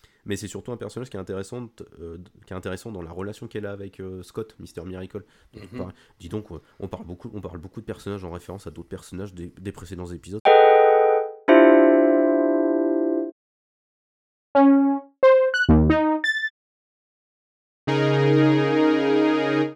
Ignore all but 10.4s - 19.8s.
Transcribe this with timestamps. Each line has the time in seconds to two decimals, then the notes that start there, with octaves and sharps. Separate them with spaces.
10.45 G#4 A4 B4 D#5 F#5 G5
11.48 D4 E4 F4 G4 C5 E5
14.55 C#4
15.23 C5
15.54 F#6
15.69 D#2
15.90 D#4
16.24 A6
17.87 C#3 D#4 G#4 A#4